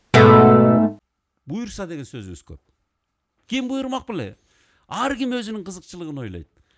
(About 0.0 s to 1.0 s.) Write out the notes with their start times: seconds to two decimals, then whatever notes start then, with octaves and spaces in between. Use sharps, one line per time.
0.14 G#2 B2 A3 B3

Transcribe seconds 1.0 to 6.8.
буюрса деген сөзүбүз көп. Ким буйрумак беле ар ким өзүнүн кызыкчылыгын ойлойт